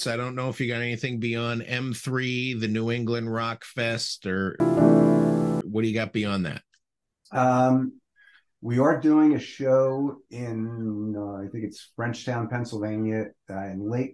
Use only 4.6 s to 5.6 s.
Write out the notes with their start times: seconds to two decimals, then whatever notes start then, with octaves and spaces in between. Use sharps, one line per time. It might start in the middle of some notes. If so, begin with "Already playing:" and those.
Already playing: C3 E3 A3 D4 E4 F4
4.77 C3 E3 A3 D4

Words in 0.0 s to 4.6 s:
I don't know if you got anything beyond M3, the New England Rock Fest, or